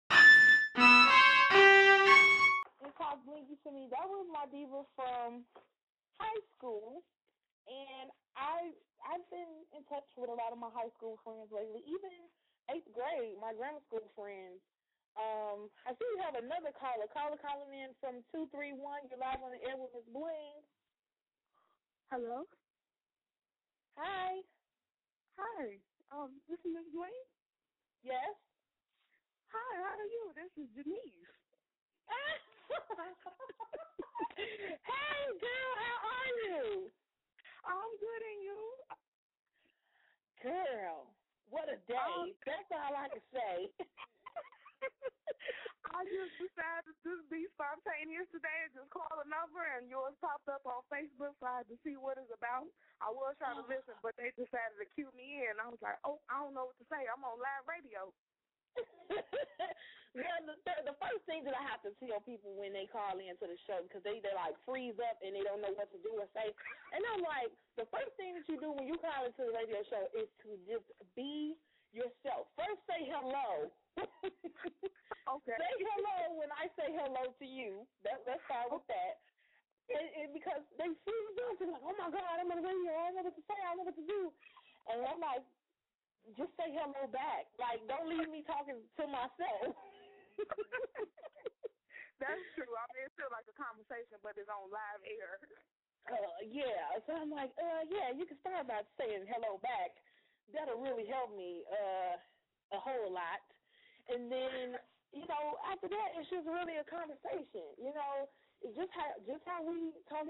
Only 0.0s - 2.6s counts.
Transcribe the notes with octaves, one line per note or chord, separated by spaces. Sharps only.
A6
B3 E6
C5 C#5
G4
C#6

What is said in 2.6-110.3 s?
and talk blingy to me. That was my diva from high school, and I I've been in touch with a lot of my high school friends lately. Even eighth grade, my grammar school friends. Um, I see you have another caller. Caller calling in from two three one. You're live on the air with Miss Bling. Hello. Hi. Hi. Um, this is Miss Bling. Yes. Hi. How are you? This is Denise. hey, girl, how are you? I'm good, and you? Girl, what a day. Um, That's all I can say. Decided to be spontaneous today and just call a number, and yours popped up on Facebook, so I had to see what it's about. I was trying to listen, but they decided to cue me in. I was like, oh, I don't know what to say. I'm on live radio. well, the, the first thing that I have to tell people when they call into the show because they they like freeze up and they don't know what to do or say, and I'm like, the first thing that you do when you call into the radio show is to just be yourself. First, say hello. okay. Say hello when I say hello to you. That let's start with that. And, and because they freeze up, they're like, "Oh my God, I'm on the radio. I don't know what to say. I don't know what to do." And I'm like, just say hello back. Like, don't leave me talking to myself. That's true. I mean, it's still like a conversation, but it's on live air. Uh, yeah. So I'm like, uh, yeah, you can start by saying hello back. That'll really help me uh, a whole lot. And then, you know, after that, it's just really a conversation. You know, it's just how just how we talking